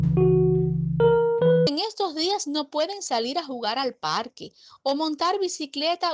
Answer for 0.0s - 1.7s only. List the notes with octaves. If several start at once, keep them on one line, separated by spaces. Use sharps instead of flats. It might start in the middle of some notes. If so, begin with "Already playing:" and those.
Already playing: C#2 C#3 E3
F#4
A#4
E3 B4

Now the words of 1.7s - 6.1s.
en estos días no pueden salir a jugar al parque o montar bicicleta